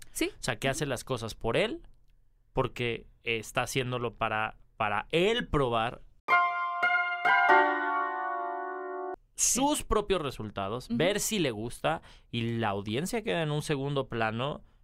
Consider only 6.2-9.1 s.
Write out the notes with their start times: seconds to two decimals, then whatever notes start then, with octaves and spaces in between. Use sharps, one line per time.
6.28 F5 C6 D6
6.83 F5
7.25 F5 G5 B5
7.49 D4 F4 F#4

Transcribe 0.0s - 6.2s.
Sí. O sea, que hace las cosas por él, porque está haciéndolo para, para él probar